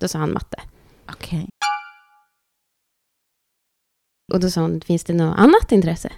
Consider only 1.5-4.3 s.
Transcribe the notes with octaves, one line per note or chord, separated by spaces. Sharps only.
G#5 D6 F6 F#6 D7